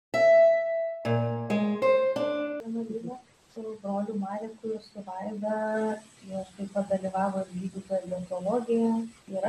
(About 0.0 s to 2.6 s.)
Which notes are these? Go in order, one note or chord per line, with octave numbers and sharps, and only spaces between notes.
E5
A#2
G#3
C5
D4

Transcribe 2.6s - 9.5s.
vienuolyne su broliu Mareku ir su Vaida ir taip pat dalyvavo ir gydytoja dietologija ir